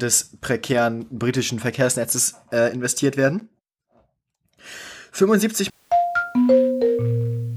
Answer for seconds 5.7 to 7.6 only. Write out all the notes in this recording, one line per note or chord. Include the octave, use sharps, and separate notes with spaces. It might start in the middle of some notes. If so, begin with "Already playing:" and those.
F5
F6
B3
C5
A#4
A#2